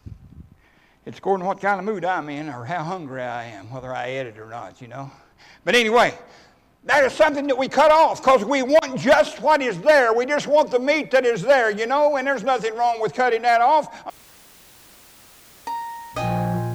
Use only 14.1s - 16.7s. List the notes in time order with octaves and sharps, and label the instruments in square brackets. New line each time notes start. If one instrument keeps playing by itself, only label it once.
[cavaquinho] A#5
[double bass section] A#1 A#2 F3 [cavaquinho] D#5 G5 G#5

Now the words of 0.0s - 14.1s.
It's according to what kind of mood I'm in or how hungry I am, whether I eat it or not, you know. But anyway, that is something that we cut off because we want just what is there. We just want the meat that is there, you know, and there's nothing wrong with cutting that off.